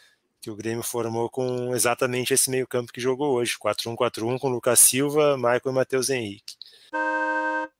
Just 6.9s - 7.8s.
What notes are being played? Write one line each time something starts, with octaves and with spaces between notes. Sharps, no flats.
D#4 C5